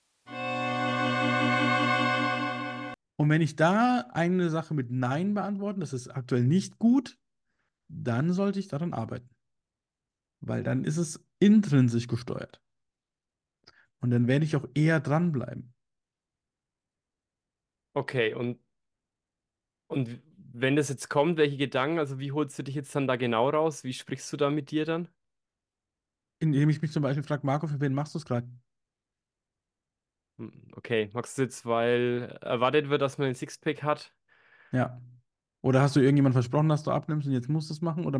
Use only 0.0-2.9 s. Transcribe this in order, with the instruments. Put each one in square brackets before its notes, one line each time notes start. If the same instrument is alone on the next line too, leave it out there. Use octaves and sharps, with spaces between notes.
[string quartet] B2 D4 C5 F#5 C#6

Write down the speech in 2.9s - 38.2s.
Und wenn ich da eine Sache mit Nein beantworten, das ist aktuell nicht gut, dann sollte ich daran arbeiten. Weil dann ist es intrinsisch gesteuert. Und dann werde ich auch eher dranbleiben. okay. Und, und wenn das jetzt kommt, welche Gedanken, also wie holst du dich jetzt dann da genau raus? Wie sprichst du da mit dir dann? Indem ich mich zum Beispiel frage, Marco, für wen machst du es gerade? Hm, Okay, magst du jetzt, weil erwartet wird, dass man ein Sixpack hat? Ja. Oder hast du irgendjemand versprochen, dass du abnimmst und jetzt musst du es machen oder